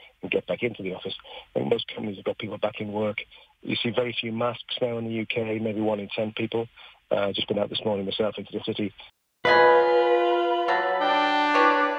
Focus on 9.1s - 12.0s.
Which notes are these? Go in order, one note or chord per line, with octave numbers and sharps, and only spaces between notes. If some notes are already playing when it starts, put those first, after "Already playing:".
C#3 F4 B4 D#5 G#5
F#3 A4
D4 G5
E4 G4 B4 C#5